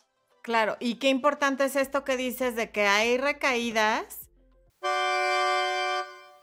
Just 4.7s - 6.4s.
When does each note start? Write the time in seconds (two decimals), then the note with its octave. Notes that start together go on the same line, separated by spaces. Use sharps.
4.84 F#4 D5 C6 D6 G6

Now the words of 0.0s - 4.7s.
Claro, y qué importante es esto que dices de que hay recaídas